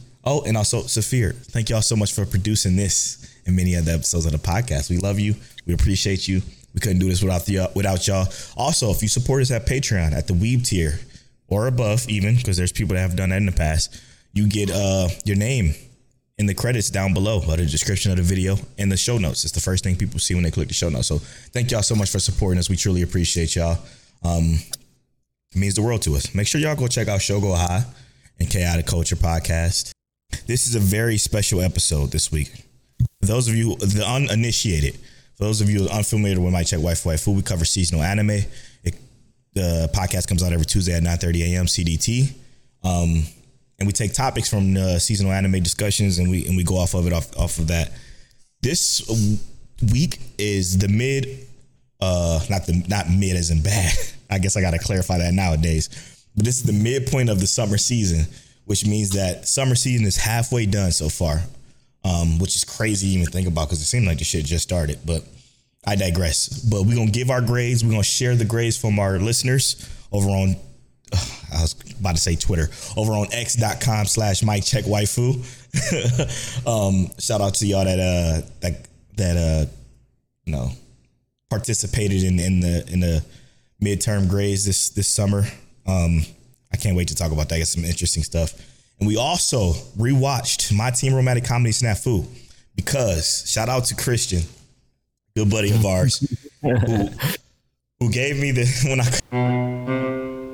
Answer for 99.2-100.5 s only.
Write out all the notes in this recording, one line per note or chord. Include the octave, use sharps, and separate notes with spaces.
B2
C3